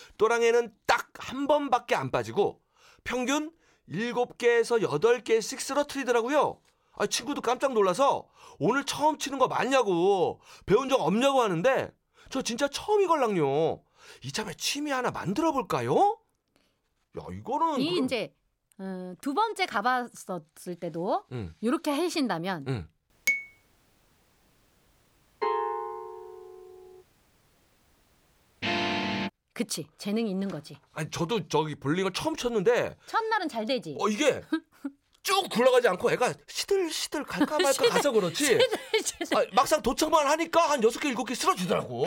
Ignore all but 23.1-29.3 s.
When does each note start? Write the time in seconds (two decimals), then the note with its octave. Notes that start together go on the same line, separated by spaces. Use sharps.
23.27 C#7
25.42 F#4 G#4 A4 G#5 A#5 C6
28.63 G2 A#2 A3 F4